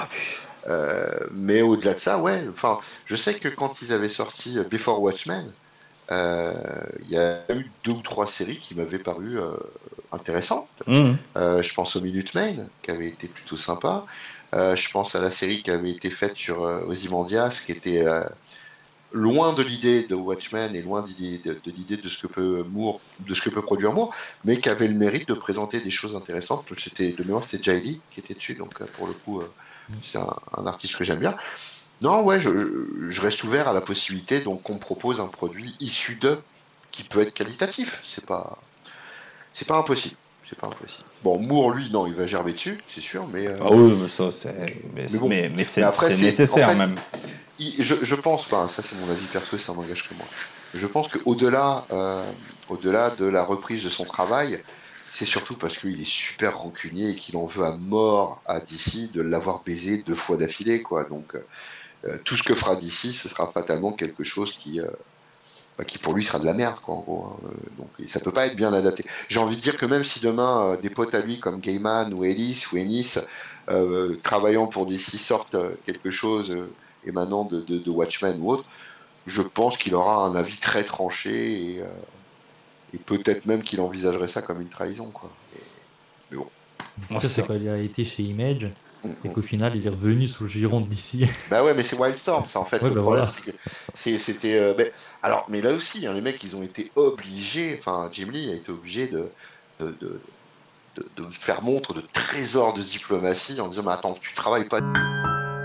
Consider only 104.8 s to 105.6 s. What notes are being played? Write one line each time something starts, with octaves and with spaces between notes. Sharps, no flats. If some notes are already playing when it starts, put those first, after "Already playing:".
Already playing: C#3 G3
G6
E6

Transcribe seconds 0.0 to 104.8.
Ah, puis- Euh, mais au-delà de ça, ouais. Enfin, je sais que quand ils avaient sorti Before Watchmen, euh, il y a eu deux ou trois séries qui m'avaient paru euh, intéressantes. Mhm. Euh, je pense au Minutemen, qui avait été plutôt sympa. Euh, je pense à la série qui avait été faite sur euh, Ozymandias, qui était euh, loin de l'idée de Watchmen et loin de, de l'idée de ce que peut Moore, de ce que peut produire Moore, mais qui avait le mérite de présenter des choses intéressantes. C'était de mémoire, c'était Jay Lee qui était dessus, donc euh, pour le coup, euh, c'est un, un artiste que j'aime bien. Non, ouais, je, je reste ouvert à la possibilité donc qu'on me propose un produit issu de qui peut être qualitatif. C'est pas, c'est pas impossible. C'est pas impossible. Bon, Moore, lui, non, il va gerber dessus, c'est sûr, mais euh, Ah oui, mais ça, c'est. Mais, Mais bon. mais, mais c'est nécessaire en fait, même. il- je, je pense pas, ça c'est mon avis perso, ça n'engage que moi. Je pense qu'au-delà euh, au-delà de la reprise de son travail, c'est surtout parce qu'il est super rancunier et qu'il en veut à mort à DC de l'avoir baisé deux fois d'affilée, quoi. Donc euh, tout ce que fera DC, ce sera fatalement quelque chose qui, euh, bah, qui pour lui sera de la merde, quoi, en gros. hein. Euh, Donc et ça peut pas être bien adapté. J'ai envie de dire que même si demain euh, des potes à lui comme Gaiman ou Ellis ou Ennis, euh, travaillant pour DC sortent euh, quelque chose euh, émanant de, de, de Watchmen ou autre, je pense qu'il aura un avis très tranché et, euh, et peut-être même qu'il envisagerait ça comme une trahison, quoi. Et- Ça, c'est- c'est quand il a été chez Image et qu'au final, il est revenu sous le giron d'ici. Bah ouais, mais c'est Wildstorm, ça en fait. Ouais, le bah problème, voilà. c'est que c'est- c'était. euh, alors, mais là aussi, hein, les mecs, ils ont été obligés. Enfin, Jim Lee a été obligé de, de, de, de- de faire montre de trésors de diplomatie en disant Mais attends, tu travailles pas